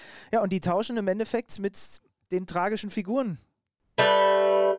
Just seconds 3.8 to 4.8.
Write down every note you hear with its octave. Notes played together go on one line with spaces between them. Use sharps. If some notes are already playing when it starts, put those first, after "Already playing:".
G3 A3 B4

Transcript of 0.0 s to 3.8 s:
Ja, und die tauschen im Endeffekt mit den tragischen Figuren